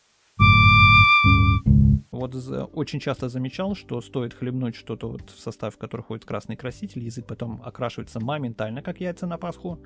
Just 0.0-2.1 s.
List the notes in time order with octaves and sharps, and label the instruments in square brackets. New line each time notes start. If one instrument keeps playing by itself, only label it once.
[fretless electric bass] G1 F#2 A2 [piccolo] D6
[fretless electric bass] D1 G2 C#4
E1 C#2 G#2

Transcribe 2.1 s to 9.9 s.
Вот очень часто замечал, что стоит хлебнуть что-то вот в состав, в который входит красный краситель, язык потом окрашивается моментально, как яйца на Пасху.